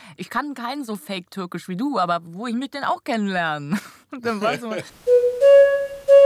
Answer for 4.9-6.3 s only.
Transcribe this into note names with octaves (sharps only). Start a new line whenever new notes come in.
B4
C#5
C#5